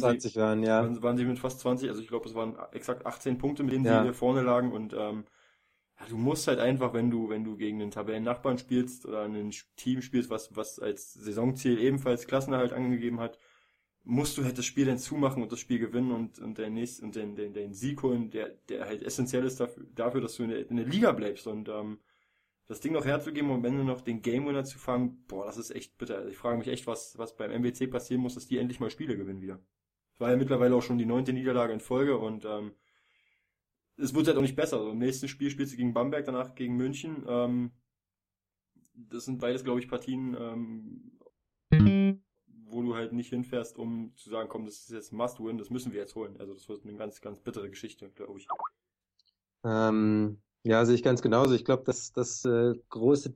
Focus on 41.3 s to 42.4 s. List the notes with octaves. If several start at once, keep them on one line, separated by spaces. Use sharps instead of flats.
D#3
G#2
G3